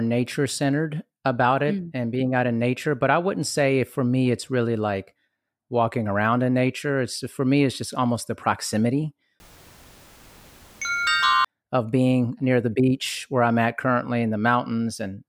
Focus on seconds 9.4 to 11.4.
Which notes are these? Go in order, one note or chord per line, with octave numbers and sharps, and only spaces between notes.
F6 C#7
D#6 G6 A#6 F7
C6 D6 E6 F#6